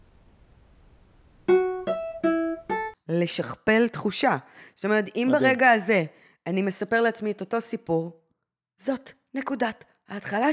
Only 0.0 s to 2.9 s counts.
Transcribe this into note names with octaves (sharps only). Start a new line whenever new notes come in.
F#4
E5
E4
A4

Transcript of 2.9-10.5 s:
לשכפל תחושה. זאת אומרת, אם. ברגע הזה אני מספר לעצמי את אותו סיפור, זאת נקודת ההתחלה